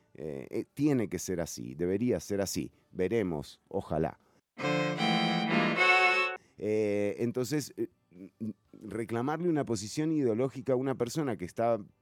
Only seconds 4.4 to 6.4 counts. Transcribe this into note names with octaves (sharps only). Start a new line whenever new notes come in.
D3 F3 C5
E3 F3 G#3 A3 F#5 G5
E3 G3 G#3 A#3 D4 F4
F#4 A4 C5 C#5 F#5 E6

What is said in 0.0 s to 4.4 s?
Eh, eh, tiene que ser así, debería ser así, veremos, ojalá.